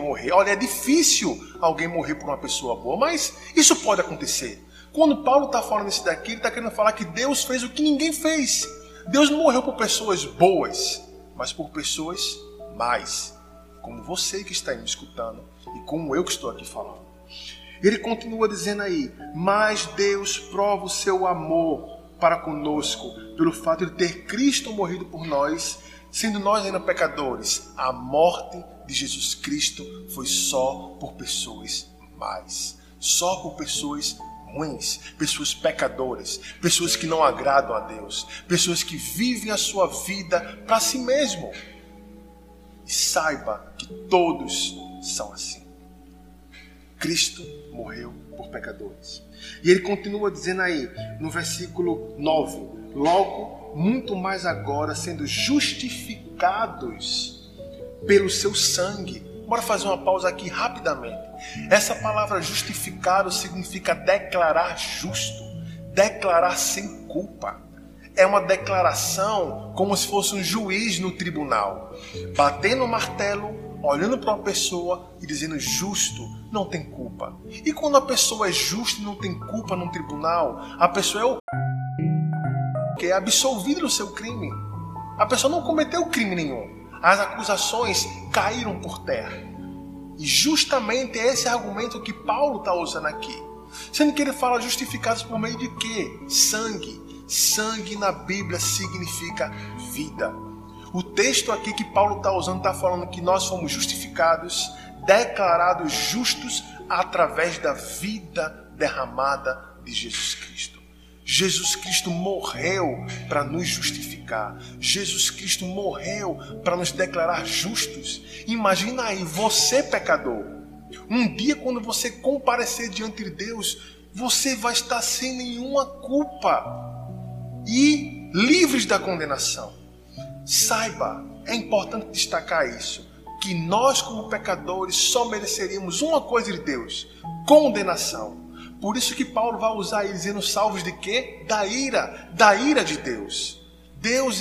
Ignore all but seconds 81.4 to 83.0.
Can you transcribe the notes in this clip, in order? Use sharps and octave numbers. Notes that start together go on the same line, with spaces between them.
F5
C3 F#5
D#3 F#3
F#5
C3 F5
D#5